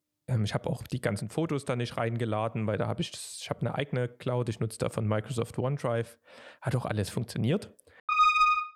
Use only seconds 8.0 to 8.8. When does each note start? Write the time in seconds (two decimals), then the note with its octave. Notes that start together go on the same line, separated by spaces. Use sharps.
8.09 D#6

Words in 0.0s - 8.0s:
Ähm, ich habe auch die ganzen Fotos da nicht reingeladen, weil da habe ich, ich habe eine eigene Cloud, ich nutze da von Microsoft OneDrive, hat auch alles funktioniert.